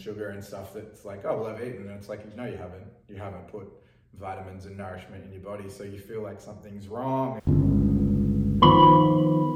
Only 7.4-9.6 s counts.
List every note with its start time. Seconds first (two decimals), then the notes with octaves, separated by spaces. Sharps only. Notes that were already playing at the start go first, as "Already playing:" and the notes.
7.47 G1 C#2
8.62 D#3 F3 B3 B5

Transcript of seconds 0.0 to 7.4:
sugar and stuff that's like, oh, well, I've eaten. And it's like, no, you haven't. You haven't put vitamins and nourishment in your body. So you feel like something's wrong